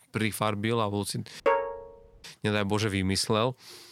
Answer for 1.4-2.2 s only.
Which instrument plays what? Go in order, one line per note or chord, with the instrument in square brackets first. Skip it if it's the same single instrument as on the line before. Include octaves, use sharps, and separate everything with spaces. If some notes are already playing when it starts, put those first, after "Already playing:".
[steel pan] A4 A#4 C#5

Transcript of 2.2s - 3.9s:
nedaj Bože vymyslel.